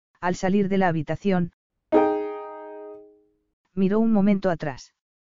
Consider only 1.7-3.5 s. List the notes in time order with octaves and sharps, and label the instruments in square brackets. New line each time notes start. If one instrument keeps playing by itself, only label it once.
[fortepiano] D#4 G#4 G5